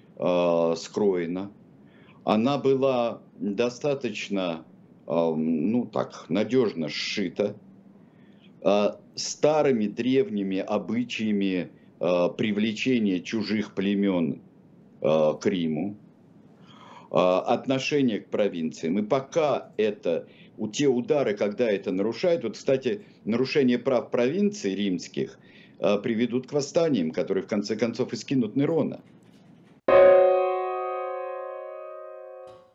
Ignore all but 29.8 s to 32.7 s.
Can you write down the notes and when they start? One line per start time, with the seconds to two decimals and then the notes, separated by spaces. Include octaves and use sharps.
29.88 F#4 C5 C#5 D#5